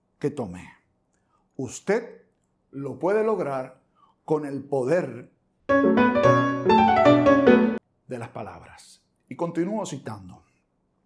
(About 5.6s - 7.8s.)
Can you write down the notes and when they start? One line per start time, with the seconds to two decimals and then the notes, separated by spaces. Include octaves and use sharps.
5.69 C#4 C#5
5.83 F#3 A3
5.97 B3 B4
6.15 D5
6.23 B2 C#4 C#5
6.65 F#3 A3 A5
6.78 G5
6.88 F#5
6.96 E5
7.05 B2 D4 D5
7.26 C#4 C#5
7.46 F#3 A3 B3 B4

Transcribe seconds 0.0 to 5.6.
que tome. Usted lo puede lograr con el poder